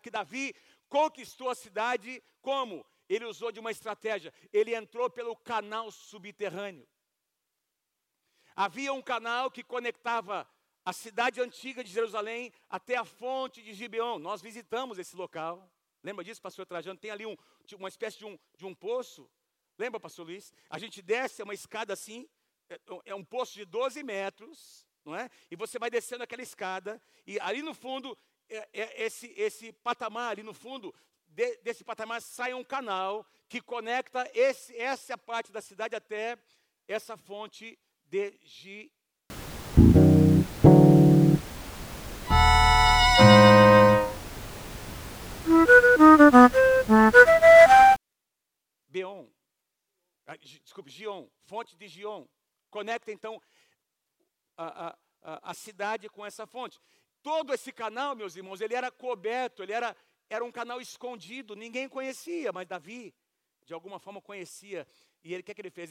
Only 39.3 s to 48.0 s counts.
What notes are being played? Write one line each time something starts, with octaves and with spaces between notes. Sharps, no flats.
A1 E2
F#2 D#3 F#3
D3 E3 F#3
D#1 A4 F#5 B5
A2 G#3 D#4 C5
E4
B4
B4
D#4
D4
B3
C5
A3
B4
E5
E5
G5